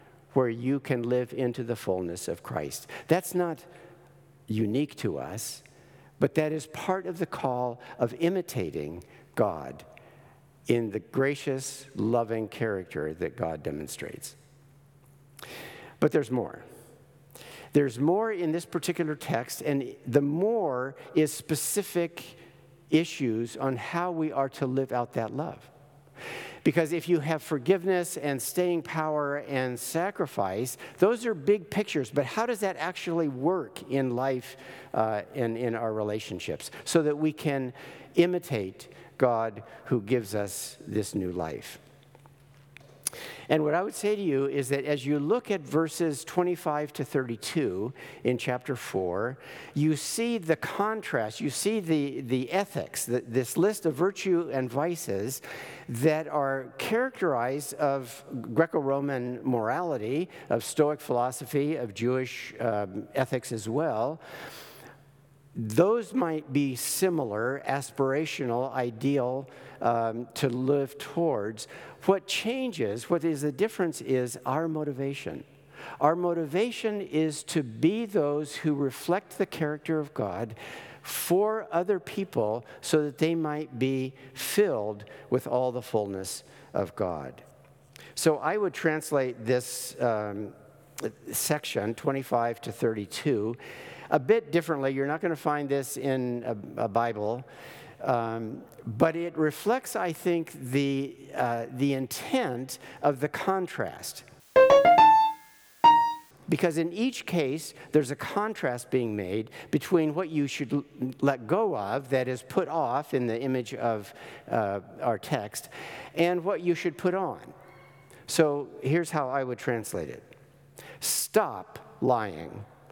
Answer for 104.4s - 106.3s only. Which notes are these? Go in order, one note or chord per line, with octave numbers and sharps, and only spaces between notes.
C5
C#5
F5
A5
A#5